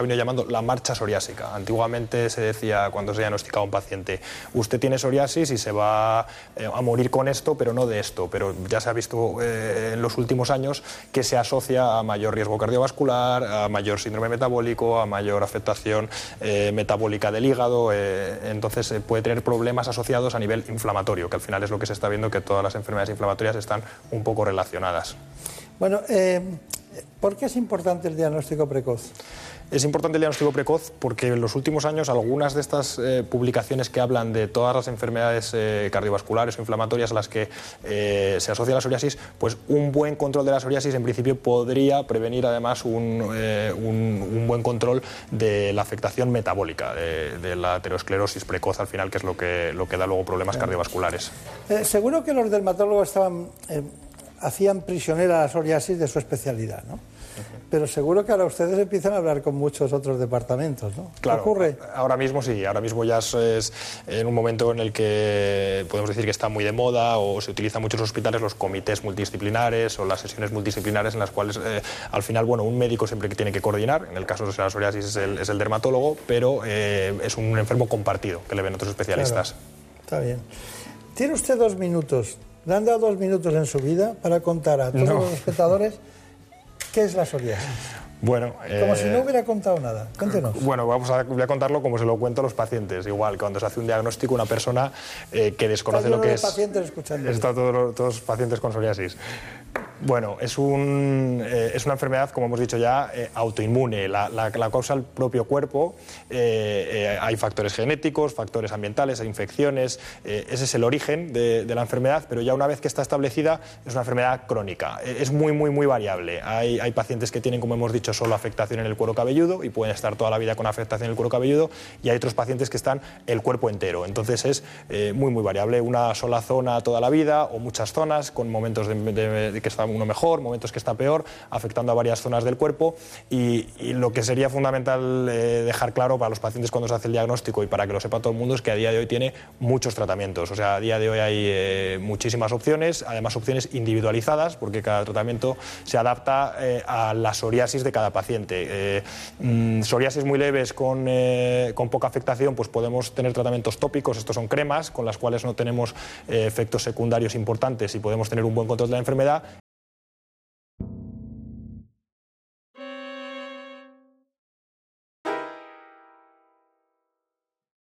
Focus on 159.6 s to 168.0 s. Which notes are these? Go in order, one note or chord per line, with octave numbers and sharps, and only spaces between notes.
F#1 B1 F#2 A2
C4 C#5
D#4 E4 G4 G#4 A#4 B4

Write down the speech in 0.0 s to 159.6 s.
ha venido llamando la marcha psoriásica. Antiguamente se decía, cuando se diagnosticaba un paciente, usted tiene psoriasis y se va eh, a morir con esto, pero no de esto. Pero ya se ha visto eh, en los últimos años que se asocia a mayor riesgo cardiovascular, a mayor síndrome metabólico, a mayor afectación metabólica del hígado. entonces puede tener problemas asociados a nivel inflamatorio, que al final es lo que se está viendo, que todas las enfermedades inflamatorias están un poco relacionadas. Bueno, eh, ¿por qué es importante el diagnóstico precoz? Es importante el diagnóstico precoz porque en los últimos años algunas de estas eh, publicaciones que hablan de todas las enfermedades eh, cardiovasculares o inflamatorias a las que eh, se asocia la psoriasis, pues un buen control de la psoriasis en principio podría prevenir además un, un, un buen control de la afectación metabólica, de, de, la aterosclerosis precoz al final, que es lo que, lo que da luego problemas cardiovasculares. seguro que los dermatólogos estaban hacían prisionera la psoriasis de su especialidad, ¿no? Pero seguro que ahora ustedes empiezan a hablar con muchos otros departamentos, ¿no? Claro, ocurre? Ahora mismo sí, ahora mismo ya es en un momento en el que podemos decir que está muy de moda o se utilizan muchos hospitales los comités multidisciplinares o las sesiones multidisciplinares en las cuales eh, al final, bueno, un médico siempre que tiene que coordinar, en el caso de la psoriasis es el, es el dermatólogo, pero eh, es un enfermo compartido que le ven otros especialistas. Claro. Está bien. Tiene usted dos minutos ¿Le han dado dos minutos en su vida para contar a todos no. los espectadores qué es la psoriasis? Bueno, como eh, si no hubiera contado nada. Cuéntenos. Bueno, vamos a, voy a contarlo como se lo cuento a los pacientes. Igual, cuando se hace un diagnóstico, una persona eh, que desconoce lo que de es. pacientes escuchando. Está todos los pacientes con psoriasis. Bueno, es, un, eh, es, una enfermedad, como hemos dicho ya, eh, autoinmune. La, la, la, causa el propio cuerpo. Eh, hay factores genéticos, factores ambientales, hay infecciones. ese es el origen de, de, la enfermedad, pero ya una vez que está establecida, es una enfermedad crónica. es muy, muy, muy variable. Hay, hay, pacientes que tienen, como hemos dicho, solo afectación en el cuero cabelludo y pueden estar toda la vida con afectación en el cuero cabelludo, y hay otros pacientes que están el cuerpo entero. Entonces es muy, muy variable. Una sola zona toda la vida o muchas zonas con momentos de, que uno mejor, momentos que está peor, afectando a varias zonas del cuerpo. Y, lo que sería fundamental eh, dejar claro para los pacientes cuando se hace el diagnóstico y para que lo sepa todo el mundo es que a día de hoy tiene muchos tratamientos, o sea, a día de hoy hay eh, muchísimas opciones, además opciones individualizadas porque cada tratamiento se adapta eh, a la psoriasis de cada paciente. Mmm, psoriasis muy leves con, con, poca afectación, pues podemos tener tratamientos tópicos, estos son cremas con las cuales no tenemos efectos secundarios importantes y podemos tener un buen control de la enfermedad